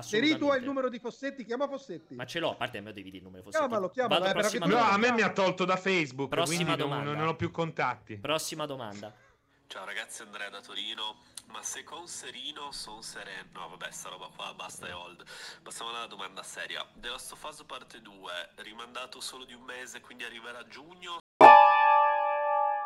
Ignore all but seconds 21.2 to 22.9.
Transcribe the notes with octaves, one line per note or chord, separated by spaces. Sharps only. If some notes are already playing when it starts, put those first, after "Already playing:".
D5 G#5 A5 D6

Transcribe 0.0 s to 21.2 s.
Se lì tu hai il numero di Fossetti, chiama Fossetti. Ma ce l'ho, a parte me lo devi dire il numero di Fossetti. Chiamalo, chiamalo. Eh, no, a me mi ha tolto da Facebook. Prossima domanda. Non, non ho più contatti. Prossima domanda. Ciao ragazzi, Andrea da Torino. Ma se con Serino son sereno. No, vabbè, sta roba qua basta e hold. Passiamo alla domanda seria. The Last of Us parte 2, rimandato solo di un mese, quindi arriverà a giugno,